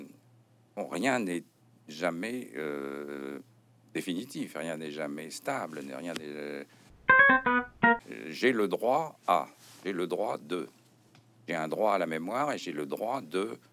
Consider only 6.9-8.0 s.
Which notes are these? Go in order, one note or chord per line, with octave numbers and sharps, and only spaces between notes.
C5
C#5
C4 C5
B3 B4
A#3 A#4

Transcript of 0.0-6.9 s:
rien n'est jamais euh, définitif, rien n'est jamais stable, rien euh,